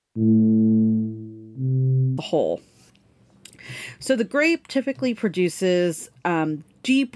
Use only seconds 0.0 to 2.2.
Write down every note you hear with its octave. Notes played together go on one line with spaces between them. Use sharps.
A2
C3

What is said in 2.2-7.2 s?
a whole. So the grape typically produces um, deep